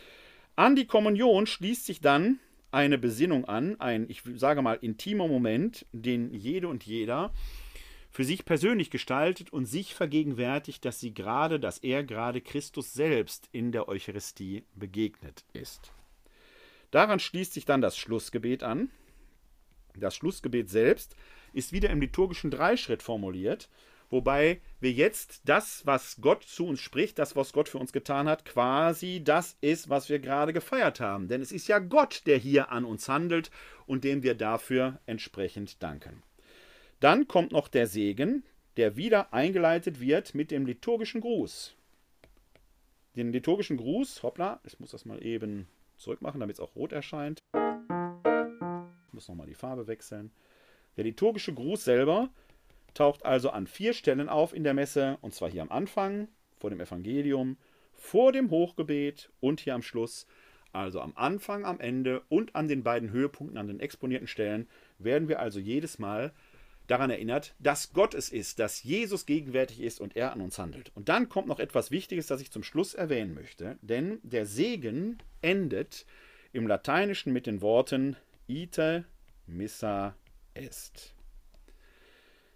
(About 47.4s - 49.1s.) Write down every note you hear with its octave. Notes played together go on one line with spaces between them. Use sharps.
A#3 D#4 G#4 D#5
F3
A#3 D#4 A#4 F5
F3